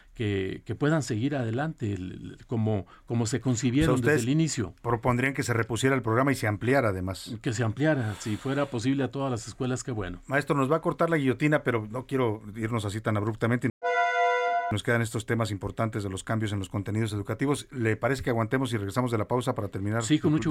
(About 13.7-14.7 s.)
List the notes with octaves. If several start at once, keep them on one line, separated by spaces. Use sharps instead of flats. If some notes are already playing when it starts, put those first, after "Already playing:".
B4 F5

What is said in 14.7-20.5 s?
nos quedan estos temas importantes de los cambios en los contenidos educativos. ¿Le parece que aguantemos y regresamos de la pausa para terminar Sí, con de, mucho